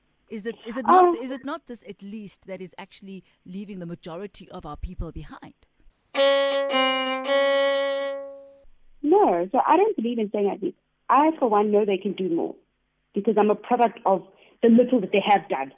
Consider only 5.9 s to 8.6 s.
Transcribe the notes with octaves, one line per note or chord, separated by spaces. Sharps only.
C#4
C4
C#4